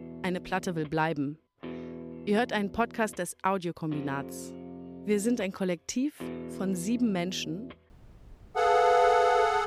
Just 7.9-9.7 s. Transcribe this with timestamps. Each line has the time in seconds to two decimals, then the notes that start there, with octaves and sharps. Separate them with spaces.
8.56 G#4 A4 B4 F5 F#5